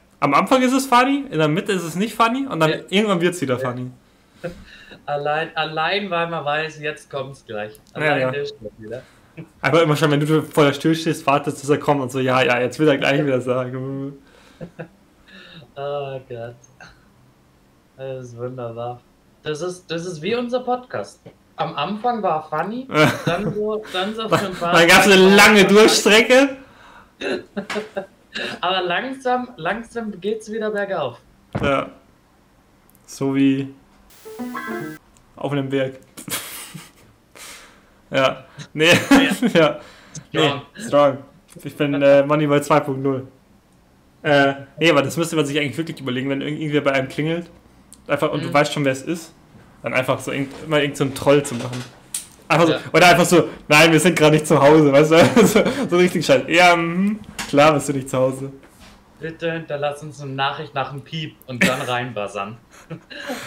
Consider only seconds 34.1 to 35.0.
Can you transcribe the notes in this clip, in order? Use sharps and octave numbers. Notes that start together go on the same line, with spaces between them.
A4
B3
C6 C#6 E6 G6 G#6 B6
A3 F4
D#3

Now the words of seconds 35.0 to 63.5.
auf einem Berg. ja. Nee. ja. Nee, Strong. Ich bin äh, Moneyball 2.0. Äh, nee, aber das müsste man sich eigentlich wirklich überlegen, wenn irgendwer bei einem klingelt. Einfach, und du Mhm. weißt schon, wer es ist. Dann einfach so irgend, immer irgend so einen Troll zu machen. Einfach so, Ja. Oder einfach so, nein, wir sind gerade nicht zu Hause, weißt du? so, so richtig scheiße. Ja, mhm, klar bist du nicht zu Hause. Bitte hinterlass uns eine Nachricht nach dem Piep und dann reinbuzzern.